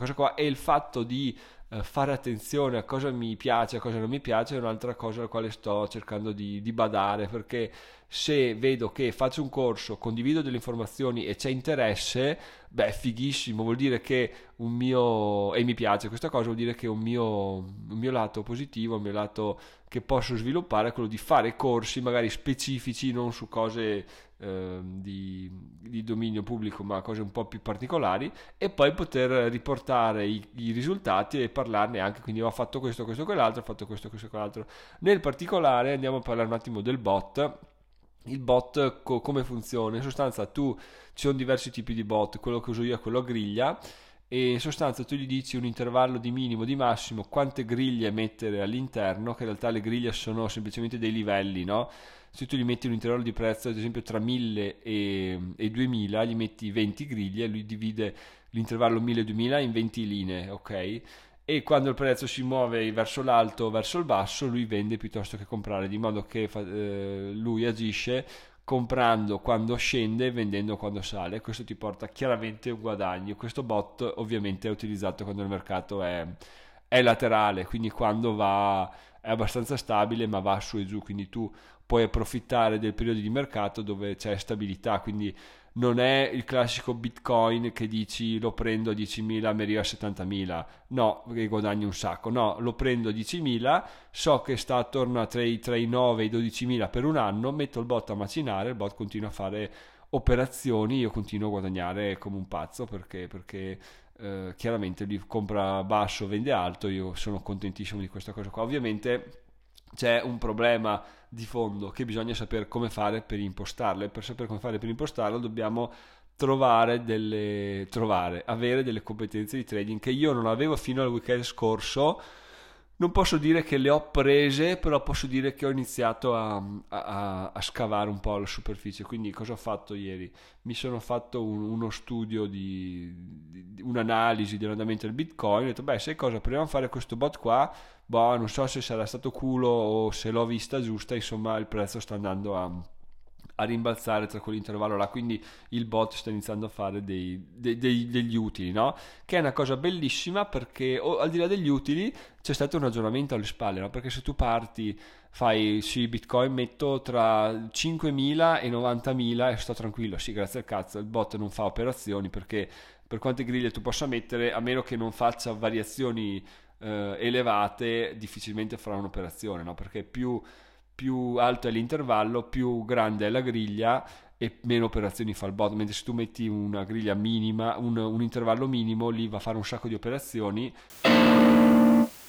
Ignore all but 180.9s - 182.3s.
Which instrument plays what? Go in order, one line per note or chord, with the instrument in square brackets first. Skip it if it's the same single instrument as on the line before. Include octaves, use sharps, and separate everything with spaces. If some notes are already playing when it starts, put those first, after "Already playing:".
[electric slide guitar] A#3 D4 D#4 A#4 C5 E5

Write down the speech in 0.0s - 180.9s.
cosa qua è il fatto di fare attenzione a cosa mi piace, a cosa non mi piace è un'altra cosa alla quale sto cercando di, di, badare perché se vedo che faccio un corso, condivido delle informazioni e c'è interesse, beh, fighissimo, vuol dire che un mio e mi piace questa cosa, vuol dire che un mio, un mio lato positivo, un mio lato che posso sviluppare è quello di fare corsi magari specifici, non su cose eh, di, di, dominio pubblico, ma cose un po' più particolari, e poi poter riportare i, i risultati e parlarne anche. Quindi ho fatto questo, questo, quell'altro, ho fatto questo, questo, quell'altro. Nel particolare andiamo a parlare un attimo del bot il bot co- come funziona in sostanza tu ci sono diversi tipi di bot quello che uso io è quello a griglia e in sostanza tu gli dici un intervallo di minimo di massimo quante griglie mettere all'interno che in realtà le griglie sono semplicemente dei livelli no? se tu gli metti un intervallo di prezzo ad esempio tra 1000 e, e 2000 gli metti 20 griglie lui divide l'intervallo 1000-2000 in 20 linee ok e quando il prezzo si muove verso l'alto o verso il basso lui vende piuttosto che comprare di modo che eh, lui agisce comprando quando scende e vendendo quando sale. Questo ti porta chiaramente un guadagno. Questo bot ovviamente è utilizzato quando il mercato è, è laterale, quindi quando va è abbastanza stabile ma va su e giù, quindi tu puoi approfittare del periodo di mercato dove c'è stabilità, quindi non è il classico bitcoin che dici lo prendo a 10.000 mi arriva a 70.000 no, che guadagni un sacco. No, lo prendo a 10.000 so che sta attorno a tra i 9 e i 12.000 per un anno metto il bot a macinare il bot continua a fare operazioni io continuo a guadagnare come un pazzo perché, perché eh, chiaramente lui compra basso vende alto io sono contentissimo di questa cosa qua. Ovviamente c'è un problema di fondo che bisogna sapere come fare per impostarlo. E per sapere come fare per impostarlo dobbiamo trovare delle trovare avere delle competenze di trading che io non avevo fino al weekend scorso non posso dire che le ho prese, però posso dire che ho iniziato a, a, a scavare un po' la superficie. Quindi, cosa ho fatto ieri? Mi sono fatto un, uno studio di, di, un'analisi dell'andamento del Bitcoin. Ho detto, beh, sai cosa? Proviamo a fare questo bot qua. Boh, non so se sarà stato culo o se l'ho vista giusta. Insomma, il prezzo sta andando a, a rimbalzare tra quell'intervallo là quindi il bot sta iniziando a fare dei, dei, dei, degli utili no? che è una cosa bellissima perché oh, al di là degli utili c'è stato un ragionamento alle spalle no? perché se tu parti fai sì bitcoin metto tra 5.000 e 90.000 e sto tranquillo sì grazie al cazzo il bot non fa operazioni perché per quante griglie tu possa mettere a meno che non faccia variazioni eh, elevate difficilmente farà un'operazione no? perché più più alto è l'intervallo, più grande è la griglia e meno operazioni fa il bot, mentre se tu metti una griglia minima, un, un, intervallo minimo, lì va a fare un sacco di operazioni